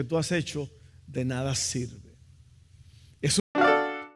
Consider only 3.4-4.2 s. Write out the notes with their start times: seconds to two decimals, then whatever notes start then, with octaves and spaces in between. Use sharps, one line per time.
3.55 D4
3.58 F#4
3.61 F5
3.64 D5
3.67 A4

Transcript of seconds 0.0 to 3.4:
tú has hecho, de nada sirve. Es